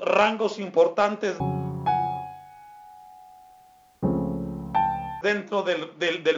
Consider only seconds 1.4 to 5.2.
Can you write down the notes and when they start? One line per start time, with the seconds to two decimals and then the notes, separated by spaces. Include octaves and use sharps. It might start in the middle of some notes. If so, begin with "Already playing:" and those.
Already playing: F2 C#3 F#3 F#5 G#5
1.86 F#5 G#5
4.02 C#2 C#3 F3 A3 C4
4.75 G5 A5